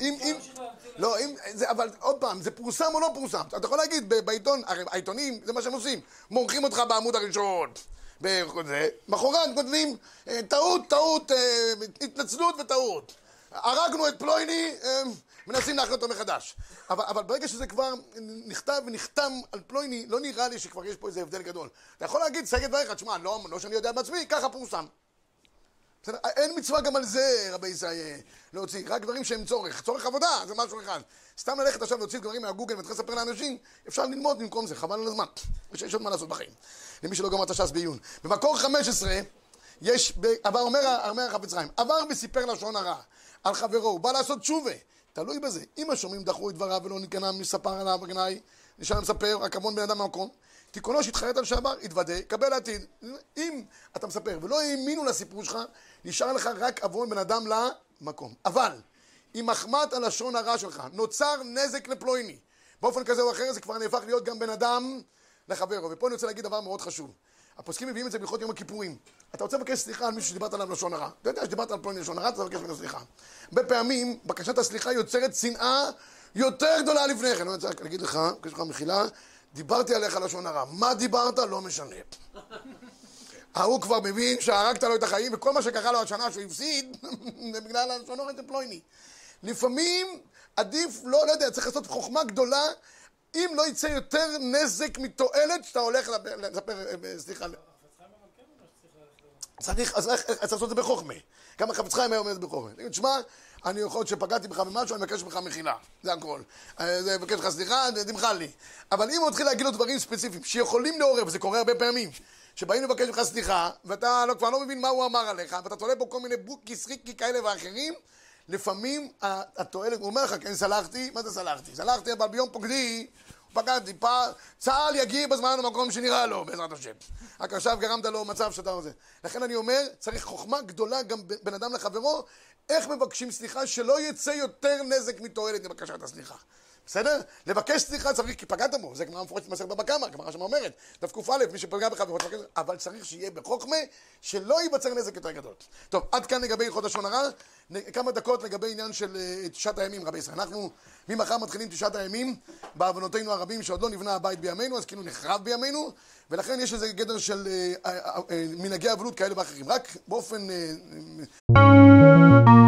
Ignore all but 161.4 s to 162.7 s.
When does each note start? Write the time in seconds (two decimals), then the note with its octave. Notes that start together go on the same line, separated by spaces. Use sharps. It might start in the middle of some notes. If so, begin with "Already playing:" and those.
161.49 A#2
161.55 G#2 C#4
162.01 D#3
162.16 E3
162.31 A#2
162.47 A#3